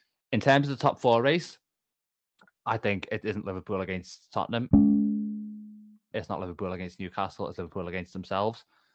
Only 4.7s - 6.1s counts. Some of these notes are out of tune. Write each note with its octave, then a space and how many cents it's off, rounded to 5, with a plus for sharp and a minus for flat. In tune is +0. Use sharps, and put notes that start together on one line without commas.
G#3 +35 C#4 +40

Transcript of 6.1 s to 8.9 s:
It's not Liverpool against Newcastle. It's Liverpool against themselves.